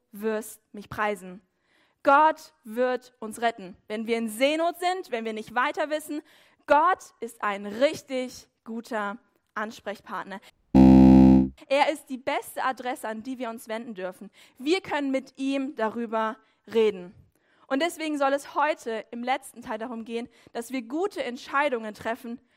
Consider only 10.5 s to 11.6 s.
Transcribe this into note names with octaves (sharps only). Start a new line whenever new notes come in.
C2